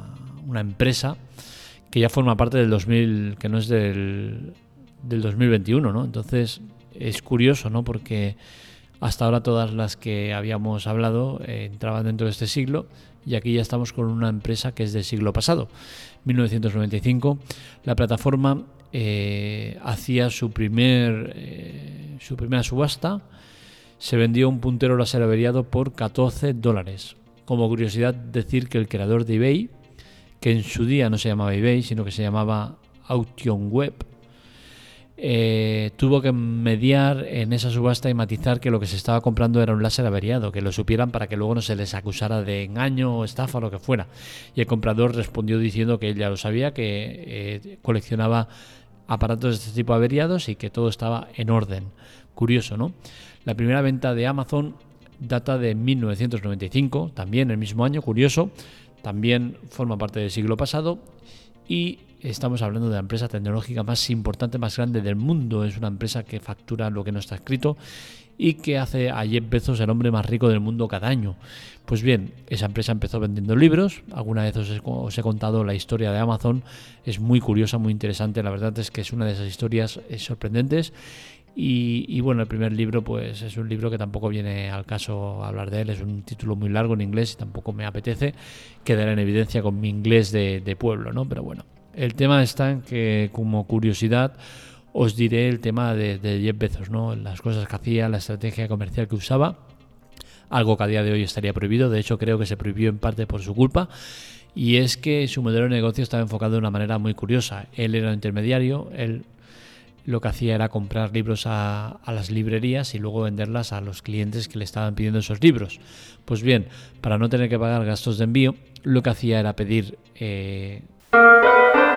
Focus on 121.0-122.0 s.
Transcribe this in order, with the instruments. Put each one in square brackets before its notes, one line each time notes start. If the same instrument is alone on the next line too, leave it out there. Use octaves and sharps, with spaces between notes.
[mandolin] A#3
B4 D#5 F#5
D4 C5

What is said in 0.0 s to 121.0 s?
una, empresa que ya forma parte del 2000, que no es del, del 2021, ¿no? Entonces es curioso, ¿no? Porque hasta ahora todas las que habíamos hablado eh, entraban dentro de este siglo y aquí ya estamos con una empresa que es del siglo pasado, 1995. La plataforma eh, hacía su, primer, eh, su primera subasta, se vendió un puntero láser averiado por 14 dólares. Como curiosidad decir que el creador de eBay, que en su día no se llamaba eBay, sino que se llamaba Auction Web, eh, tuvo que mediar en esa subasta y matizar que lo que se estaba comprando era un láser averiado, que lo supieran para que luego no se les acusara de engaño o estafa o lo que fuera. Y el comprador respondió diciendo que él ya lo sabía, que eh, coleccionaba aparatos de este tipo averiados y que todo estaba en orden. Curioso, ¿no? La primera venta de Amazon data de 1995, también el mismo año, curioso, también forma parte del siglo pasado y estamos hablando de la empresa tecnológica más importante, más grande del mundo. Es una empresa que factura lo que no está escrito y que hace a Jeff Bezos el hombre más rico del mundo cada año. Pues bien, esa empresa empezó vendiendo libros. Alguna vez os he, contado la historia de Amazon. Es muy curiosa, muy interesante. La verdad es que es una de esas historias eh, sorprendentes. Y, bueno, el primer libro pues es un libro que tampoco viene al caso hablar de él, es un título muy largo en inglés y tampoco me apetece quedar en evidencia con mi inglés de pueblo, ¿no? Pero bueno, el tema está en que, como curiosidad, os diré el tema de, Jeff Bezos, ¿no? las cosas que hacía, la estrategia comercial que usaba, algo que a día de hoy estaría prohibido, de hecho creo que se prohibió en parte por su culpa, y es que su modelo de negocio estaba enfocado de una manera muy curiosa. Él era un intermediario, él lo que hacía era comprar libros a, las librerías y luego venderlas a los clientes que le estaban pidiendo esos libros. Pues bien, para no tener que pagar gastos de envío, lo que hacía era pedir eh,